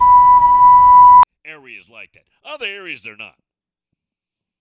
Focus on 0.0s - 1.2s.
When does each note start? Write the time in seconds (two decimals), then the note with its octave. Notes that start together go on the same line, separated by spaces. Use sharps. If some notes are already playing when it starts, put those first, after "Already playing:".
Already playing: B5
0.40 B5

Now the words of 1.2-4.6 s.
areas like that. Other areas, they're not.